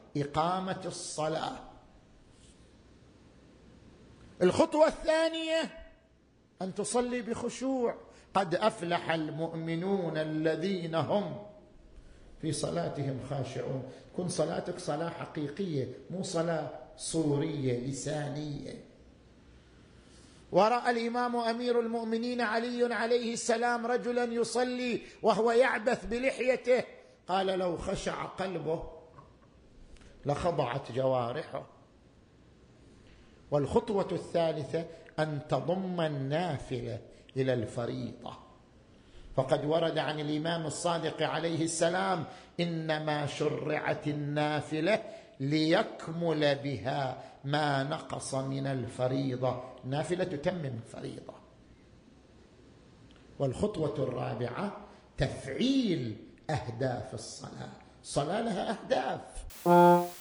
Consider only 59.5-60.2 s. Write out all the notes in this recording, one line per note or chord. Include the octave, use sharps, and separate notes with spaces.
F3